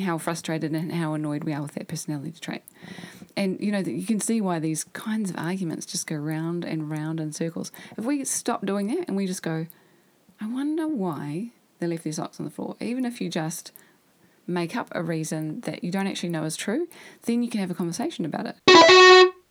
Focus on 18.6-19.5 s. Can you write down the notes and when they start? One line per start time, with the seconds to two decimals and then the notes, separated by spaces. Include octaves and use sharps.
18.68 F#4
18.75 E4
18.82 E5
18.88 F#4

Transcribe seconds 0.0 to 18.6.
how frustrated and how annoyed we are with that personality trait. And you know, you can see why these kinds of arguments just go round and round in circles. If we stop doing that and we just go, I wonder why they left their socks on the floor, even if you just make up a reason that you don't actually know is true, then you can have a conversation about it.